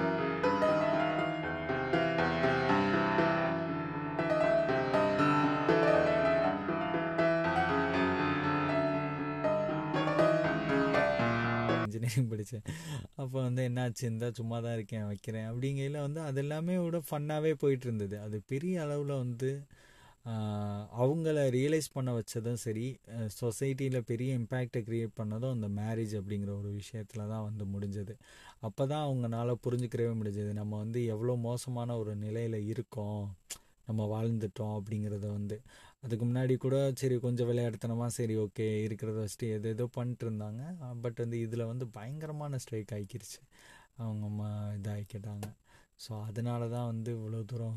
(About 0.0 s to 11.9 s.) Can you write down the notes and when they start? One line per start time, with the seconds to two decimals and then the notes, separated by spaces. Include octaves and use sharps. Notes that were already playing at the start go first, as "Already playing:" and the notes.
Already playing: F#2 E3 A#4
0.18 C#3
0.43 G2 B4
0.62 D#5
0.68 D#3
0.81 E5
0.93 D#3
1.00 F5
1.18 E3 F5
1.43 E2
1.69 C3
1.93 E3 F5
2.18 E2
2.43 C3
2.69 G2
2.93 E3
3.18 E3
3.43 F#2
3.69 D3
3.94 D3
4.19 E3 E5
4.30 D#5
4.41 D2 E5
4.69 C3
4.94 G2 D#5
5.19 D3
5.44 D3
5.69 E3 A4
5.83 D5
5.87 D#5
5.94 E2
6.06 E5
6.18 C#3
6.25 E5
6.44 G2 F#5
6.68 E3
6.81 F5
6.94 E3
7.18 E3 E5
7.44 F2
7.56 F#5
7.69 C#3
7.94 F#2
8.19 D3
8.43 D3
8.69 F#2 E5
8.94 D3
9.19 D3
9.44 G2 D#5
9.69 D#3
9.94 D#3 C#5
10.07 D5
10.19 E3 D#5
10.44 C#2
10.69 C#3
10.94 C2 D5
11.19 A#2
11.44 A#2
11.69 E3 C#5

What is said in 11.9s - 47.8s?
இன்ஜினியரிங் படித்தேன் அப்போ வந்து என்னாச்சு? இருந்தால் சும்மா தான் இருக்கேன் வைக்கிறேன். அப்படிங்கையில் வந்து அது எல்லாமே விட ஃபன்னாகவே போயிட்டு இருந்தது. அது பெரிய அளவில் வந்து அவங்கள ரியலைஸ் பண்ண வச்சதும் சரி சொசைட்டியில் பெரிய இம்பேக்டை க்ரியேட் பண்ணதும் அந்த மேரேஜ் அப்படிங்கிற ஒரு விஷயத்தில் தான் வந்து முடிஞ்சது. அப்போ தான் அவங்கனால புரிஞ்சுக்கிறவே முடிஞ்சது. நம்ம வந்து எவ்வளோ மோசமான ஒரு நிலையில் இருக்கோம் நம்ம வாழ்ந்துட்டோம் அப்படிங்கிறத வந்து. அதுக்கு முன்னாடி கூட சரி கொஞ்சம் விளையாடுத்தனமா சரி ஓகே இருக்கிறத வச்சுட்டு எது ஏதோ பண்ணிட்டு இருந்தாங்க. பட் வந்து இதில் வந்து பயங்கரமான ஸ்ட்ரைக் ஆகிக்கிருச்சு அவங்க ம இதாகிக்கிட்டாங்க ஸோ அதனால தான் வந்து இவ்வளோ தூரம்